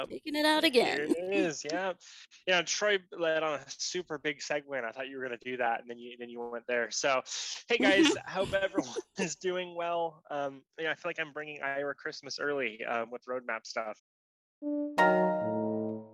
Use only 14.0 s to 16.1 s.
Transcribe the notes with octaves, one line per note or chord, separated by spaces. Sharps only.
D4
D#3 F#3 F5 A#5
A2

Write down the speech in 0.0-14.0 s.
he's taking it out again. Here it is. Yeah. Yeah. Troy led on a super big segue, and I thought you were going to do that, and then you then you went there. So, hey guys, hope everyone is doing well. Um, yeah, I feel like I'm bringing Ira Christmas early um, with roadmap stuff.